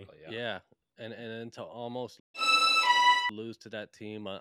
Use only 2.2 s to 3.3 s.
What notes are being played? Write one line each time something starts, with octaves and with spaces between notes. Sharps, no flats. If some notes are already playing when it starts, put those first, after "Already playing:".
E6
B5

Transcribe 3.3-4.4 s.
lose to that team on,